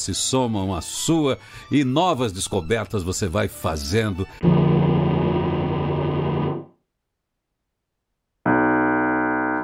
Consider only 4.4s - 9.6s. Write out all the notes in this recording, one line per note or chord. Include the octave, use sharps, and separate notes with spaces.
G1 F2 D3 F3
B1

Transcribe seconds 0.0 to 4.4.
se somam à sua e novas descobertas você vai fazendo